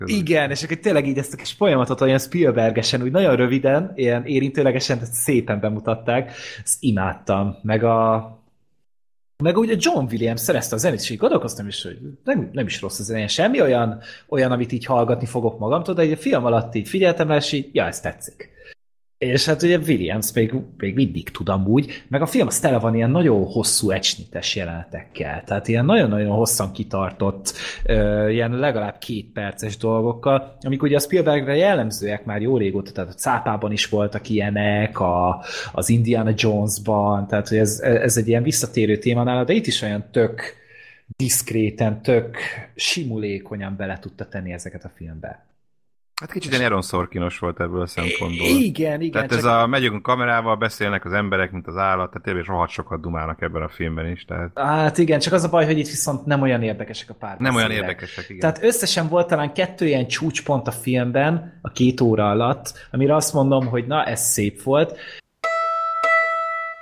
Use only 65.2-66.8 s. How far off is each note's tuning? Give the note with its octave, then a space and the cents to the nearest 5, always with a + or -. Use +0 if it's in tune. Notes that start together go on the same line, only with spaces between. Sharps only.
E5 +5
E5 +0